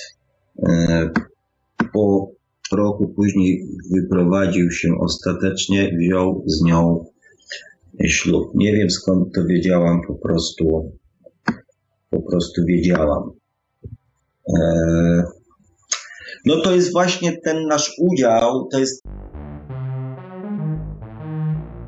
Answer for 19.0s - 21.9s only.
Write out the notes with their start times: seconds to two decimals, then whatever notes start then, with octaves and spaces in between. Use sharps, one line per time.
19.05 G1
19.34 D2
19.69 C3
20.17 F#3
20.43 G#3
20.58 D#3
20.75 G#1
21.01 A2
21.20 D#3
21.54 A#1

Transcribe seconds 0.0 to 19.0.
E, po roku później wyprowadził się ostatecznie, wziął z nią ślub. Nie wiem skąd to wiedziałam, po prostu, po prostu wiedziałam. E, no to jest właśnie ten nasz udział, to jest